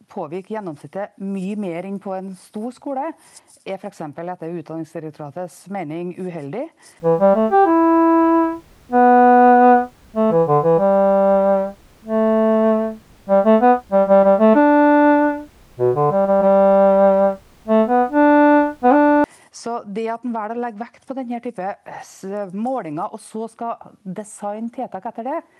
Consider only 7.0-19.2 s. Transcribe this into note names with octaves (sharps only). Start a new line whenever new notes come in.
E3
G3
A3
G4
E4
B3
A3
E3
D3
E3
G3
A3
G3
A3
B3
G3
G3
G3
A3
D4
B2
D3
G3
G3
G3
A3
B3
D4
B3
D4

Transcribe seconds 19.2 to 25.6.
Så det at en velger å legge vekt på denne type målinger, og så skal designe tiltak etter det,